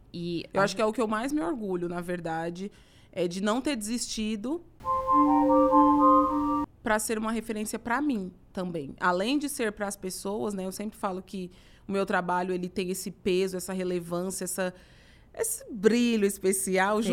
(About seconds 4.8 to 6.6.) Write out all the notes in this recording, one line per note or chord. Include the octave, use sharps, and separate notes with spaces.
C5 A5 C6
A5 C6
D4
G5 A#5
C5
A#5 D6
D4 A5 C6
C5 C6 D#6
C6
D4 A#5 D6